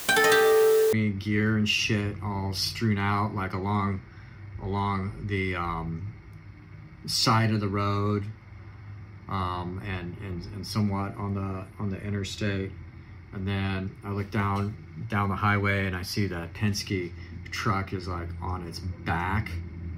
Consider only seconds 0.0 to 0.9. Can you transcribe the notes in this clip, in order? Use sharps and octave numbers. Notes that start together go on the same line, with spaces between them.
G5
A4
D#5
G4